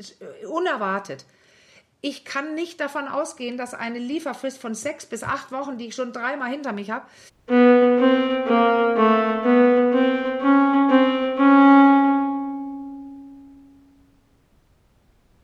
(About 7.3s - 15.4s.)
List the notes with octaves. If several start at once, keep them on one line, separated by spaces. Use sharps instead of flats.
B3
C4
A#3
A3
B3
C4
C#4
C4
C#4